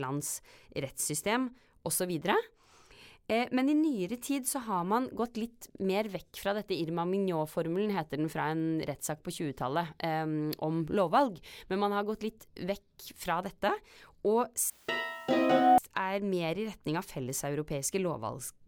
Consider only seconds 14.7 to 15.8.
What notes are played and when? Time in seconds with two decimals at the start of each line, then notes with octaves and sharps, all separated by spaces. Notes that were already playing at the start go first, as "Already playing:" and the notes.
14.88 E5 A#5 B5
15.28 C4 E4 D#5
15.49 C4 F#5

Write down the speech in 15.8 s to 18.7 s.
er mer i retning av felleseuropeiske lovvalg,